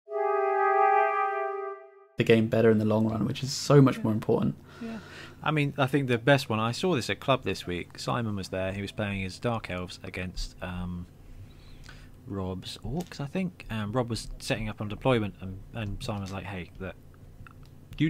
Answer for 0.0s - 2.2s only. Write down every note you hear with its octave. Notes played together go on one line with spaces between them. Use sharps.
G4 G#4 E5